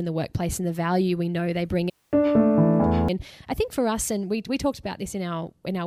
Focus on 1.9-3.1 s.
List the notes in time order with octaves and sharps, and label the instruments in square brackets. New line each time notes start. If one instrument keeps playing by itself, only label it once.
[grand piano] D4
A3
E3
E2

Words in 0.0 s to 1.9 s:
in the workplace and the value we know they bring.